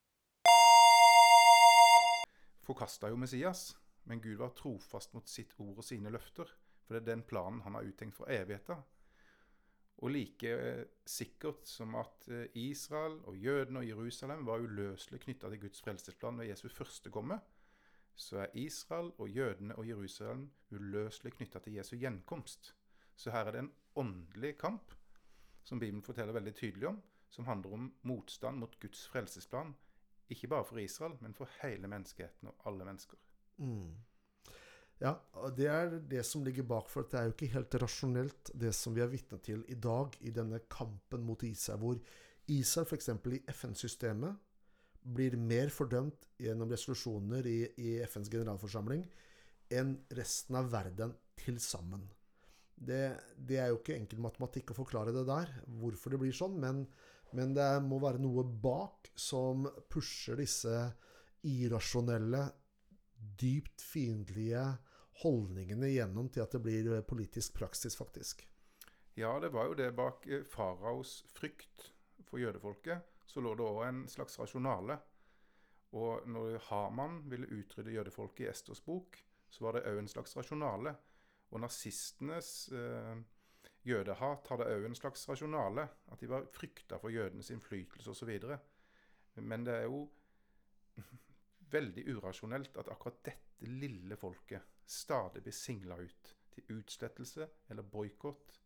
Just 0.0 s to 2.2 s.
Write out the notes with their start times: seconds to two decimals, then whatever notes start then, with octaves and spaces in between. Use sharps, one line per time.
0.46 F5 A#5